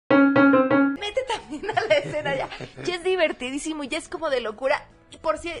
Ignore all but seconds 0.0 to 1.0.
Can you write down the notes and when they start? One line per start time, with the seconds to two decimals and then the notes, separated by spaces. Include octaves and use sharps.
0.10 C#4
0.36 C#4
0.53 C4
0.71 C#4